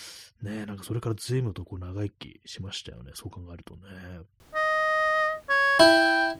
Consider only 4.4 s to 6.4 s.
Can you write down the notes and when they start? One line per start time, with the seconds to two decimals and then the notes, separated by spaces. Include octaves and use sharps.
4.55 D#5
5.49 C#5
5.80 E4 G5